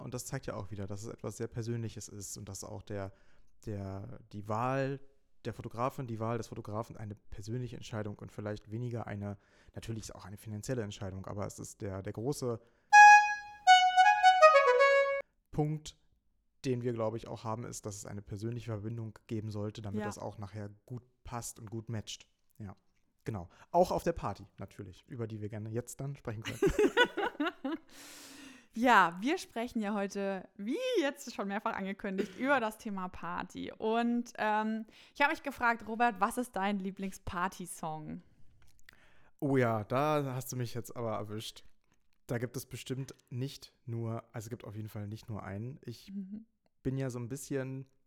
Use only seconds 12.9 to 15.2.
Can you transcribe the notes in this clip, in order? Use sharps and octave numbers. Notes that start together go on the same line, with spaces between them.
G#5
F#5
F#5
G#5
F#5
D#5
C#5
B4
C#5